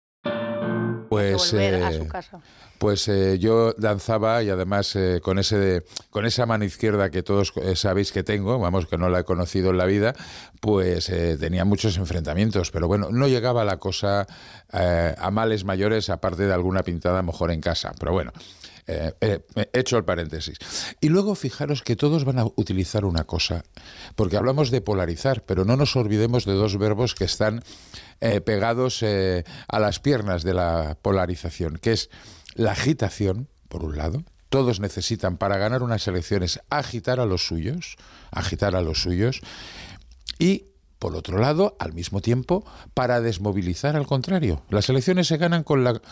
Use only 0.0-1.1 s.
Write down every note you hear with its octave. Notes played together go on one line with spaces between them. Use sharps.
A2 F#3 A#3 D5
A#2 F3 A3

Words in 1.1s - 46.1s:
pues, que volver a su eh, casa. Pues eh, yo danzaba y además con, ese, con esa mano izquierda que todos sabéis que tengo, vamos, que no la he conocido en la vida, pues eh, tenía muchos enfrentamientos, pero bueno, no llegaba la cosa eh, a males mayores, aparte de alguna pintada mejor en casa. Pero bueno, eh, he hecho el paréntesis. Y luego fijaros que todos van a utilizar una cosa, porque hablamos de polarizar, pero no nos olvidemos de dos verbos que están pegados a las piernas de la polarización, que es la agitación, por un lado, todos necesitan para ganar unas elecciones agitar a los suyos, agitar a los suyos, y por otro lado, al mismo tiempo, para desmovilizar al contrario. Las elecciones se ganan con la